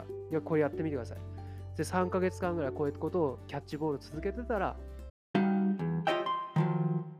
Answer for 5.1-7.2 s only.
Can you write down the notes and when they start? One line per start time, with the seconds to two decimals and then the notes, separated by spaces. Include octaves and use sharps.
5.35 G3 D#4 F#4 G4 F5
5.79 E2
6.07 F4 G4 C#5 D#5 E5 G5
6.26 C6
6.56 D#3 F3 F#3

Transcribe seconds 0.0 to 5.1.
いやこれやってみてください。で3ヶ月間ぐらいこういうことをキャッチボール続けてたら